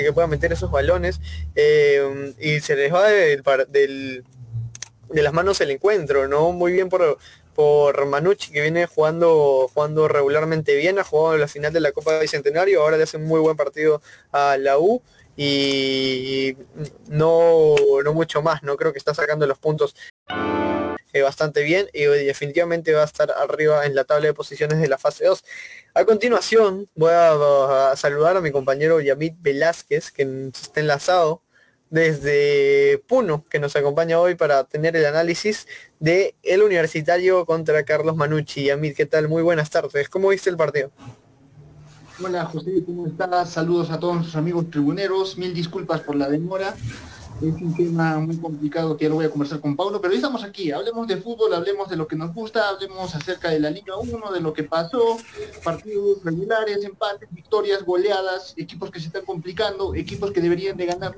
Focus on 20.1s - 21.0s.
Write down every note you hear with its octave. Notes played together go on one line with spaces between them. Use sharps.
F2 G#2 D4 A4 C5 E5 F#5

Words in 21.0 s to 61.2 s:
eh, bastante bien y definitivamente va a estar arriba en la tabla de posiciones de la fase 2. A continuación voy a, a saludar a mi compañero Yamit Velázquez que está enlazado desde Puno, que nos acompaña hoy para tener el análisis de el universitario contra Carlos Manucci. Yamit, ¿qué tal? Muy buenas tardes. ¿Cómo viste el partido? Hola José, ¿cómo estás? Saludos a todos nuestros amigos tribuneros. Mil disculpas por la demora. Es un tema muy complicado que ya lo voy a conversar con Pablo, pero estamos aquí. Hablemos de fútbol, hablemos de lo que nos gusta, hablemos acerca de la Liga 1, de lo que pasó, partidos regulares, empates, victorias, goleadas, equipos que se están complicando, equipos que deberían de ganar